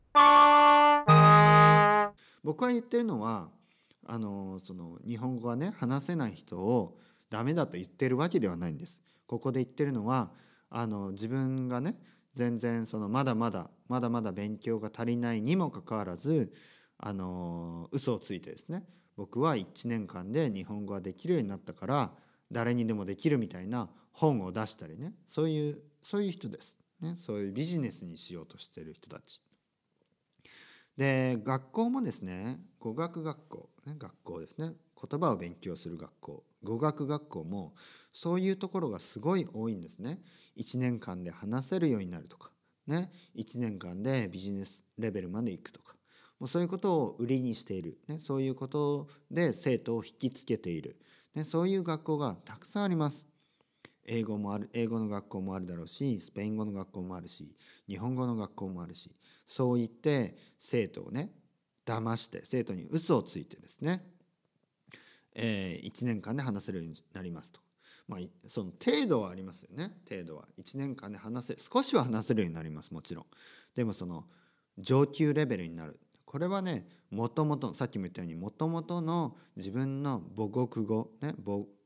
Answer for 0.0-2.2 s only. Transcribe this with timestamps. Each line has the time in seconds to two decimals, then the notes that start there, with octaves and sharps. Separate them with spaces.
0.16 D4 C#6 D6
1.08 D#3 G#3 D#6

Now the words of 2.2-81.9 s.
僕が言ってるのはあのその日本語がね話せない人をダメだと言ってるわけではないんです。ここで言ってるのはあの自分がね全然そのまだまだまだまだ勉強が足りないにもかかわらず あの嘘をついてですね僕は1年間で日本語ができるようになったから 誰にでもできるみたいな本を出したりねそういうそういう人です、ね、そういうビジネスにしようとしてる人たち。で学校もですね語学学校、ね、学校ですね言葉を勉強する学校語学学校もそういうところがすごい多いんですね。1年間で話せるようになるとか、ね、1年間でビジネスレベルまで行くとか。もうそういうことを売りにしている、ね、そういうことで生徒を引きつけている、ね、そういう学校がたくさんあります。英語もある英語の学校もあるだろうしスペイン語の学校もあるし日本語の学校もあるしそう言って生徒をね騙して生徒に嘘をついてですね。えー、1年間で話せるようになりますと。まあ、その程度はありますよね。程度は。1年間で話せ少しは話せるようになります。もちろん。でもその上級レベルになる。これはねもともとさっきも言ったようにもともとの自分の母国語ね母,、